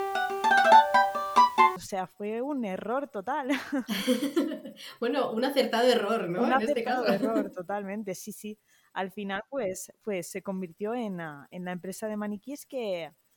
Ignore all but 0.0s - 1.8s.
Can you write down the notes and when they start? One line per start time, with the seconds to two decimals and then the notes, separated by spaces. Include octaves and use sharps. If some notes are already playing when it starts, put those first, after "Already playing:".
Already playing: G4
0.15 F#5
0.30 G4
0.44 A5
0.51 G5
0.57 F#5
0.64 E5 G5
0.72 D5 F#5 A5
0.94 G5 B5
1.15 D5
1.36 B5 D6
1.58 F#4 A5 C6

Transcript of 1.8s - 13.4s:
O sea, fue un error total. bueno, un acertado error, ¿no? Un en este acertado este caso. error, totalmente, sí, sí. Al final, pues, pues se convirtió en, en la empresa de maniquíes que,